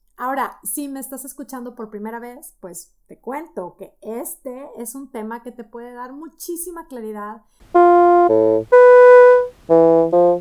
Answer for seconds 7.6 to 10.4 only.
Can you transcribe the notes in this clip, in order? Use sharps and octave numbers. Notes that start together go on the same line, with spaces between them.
F4
A2
B4
E3
F3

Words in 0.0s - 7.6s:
Ahora, si me estás escuchando por primera vez, pues te cuento que este es un tema que te puede dar muchísima claridad